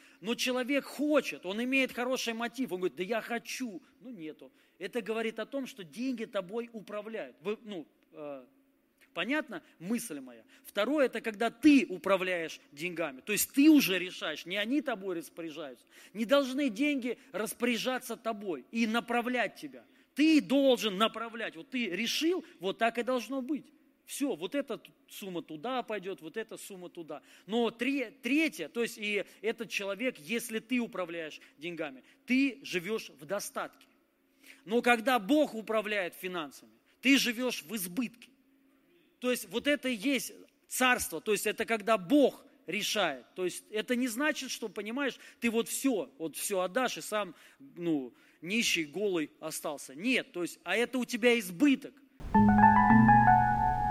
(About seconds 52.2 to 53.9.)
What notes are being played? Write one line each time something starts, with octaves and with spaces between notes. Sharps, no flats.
A2 G#3 A5
F#5
G#5
A5
B5
B2 A3 A5
G#5
F#5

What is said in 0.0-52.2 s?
Но человек хочет, он имеет хороший мотив. Он говорит, да я хочу. Ну, нету. Это говорит о том, что деньги тобой управляют. Вы, ну, э, Понятно мысль моя? Второе, это когда ты управляешь деньгами. То есть ты уже решаешь, не они тобой распоряжаются. Не должны деньги распоряжаться тобой и направлять тебя. Ты должен направлять. Вот ты решил, вот так и должно быть. Все, вот эта сумма туда пойдет, вот эта сумма туда. Но третье, то есть и этот человек, если ты управляешь деньгами, ты живешь в достатке. Но когда Бог управляет финансами, ты живешь в избытке. То есть вот это и есть царство, то есть это когда Бог решает. То есть это не значит, что, понимаешь, ты вот все, вот все отдашь и сам, ну, нищий, голый остался. Нет, то есть, а это у тебя избыток.